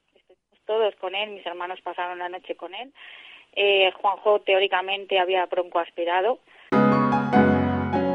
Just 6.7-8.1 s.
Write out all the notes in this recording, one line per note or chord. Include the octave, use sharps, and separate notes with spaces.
C#3 G#3 B3 D#6
C#6
G#5
F#2 C#3 G#3 B3 F#5
F#3 C#4 G#5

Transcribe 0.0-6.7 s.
Estuvimos todos con él, mis hermanos pasaron la noche con él. Eh, Juanjo teóricamente había broncoaspirado.